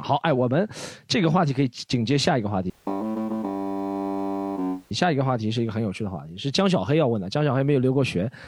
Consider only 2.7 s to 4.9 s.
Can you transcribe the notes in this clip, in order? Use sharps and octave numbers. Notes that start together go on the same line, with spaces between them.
G2
A2
A2
A2
G2
F#2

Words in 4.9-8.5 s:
下一个话题是一个很有趣的话题，是江小黑要问的。江小黑没有留过学，